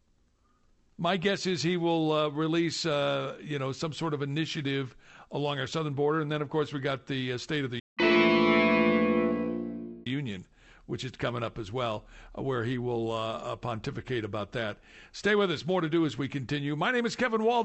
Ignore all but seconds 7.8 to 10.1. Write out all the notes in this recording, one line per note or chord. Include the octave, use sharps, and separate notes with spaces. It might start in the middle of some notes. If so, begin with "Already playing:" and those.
A#1 A3 F4 A4 B4 E5